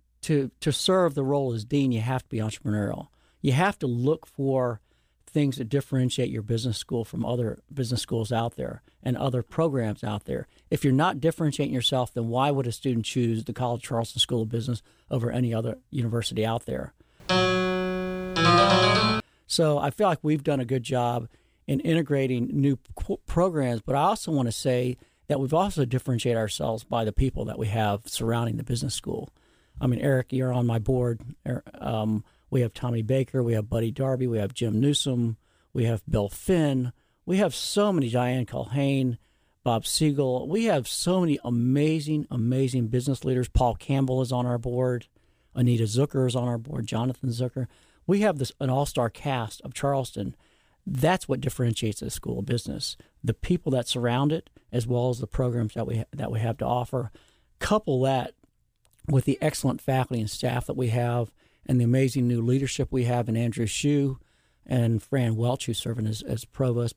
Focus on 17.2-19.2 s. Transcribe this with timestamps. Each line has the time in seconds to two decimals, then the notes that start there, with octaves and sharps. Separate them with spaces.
17.30 F#3
18.36 E3
18.45 F3
18.58 G3
18.70 F#3
18.83 G#3
18.95 A3